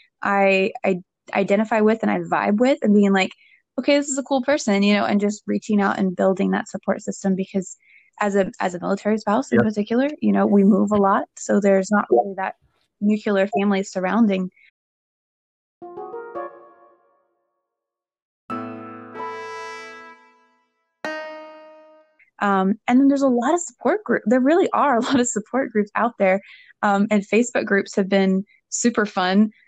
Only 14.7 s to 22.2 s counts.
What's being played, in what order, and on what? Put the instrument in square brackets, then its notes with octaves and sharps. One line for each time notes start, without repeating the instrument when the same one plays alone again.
[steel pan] F4
F#4 G#4
A#4
F4 C#5 D5
[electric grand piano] A2 E6 [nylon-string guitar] B3
[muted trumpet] E4 [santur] A4 B5
[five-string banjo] D#4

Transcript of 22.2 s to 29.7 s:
um, and then there's a lot of support groups. There really are a lot of support groups out there. Um, and Facebook groups have been super fun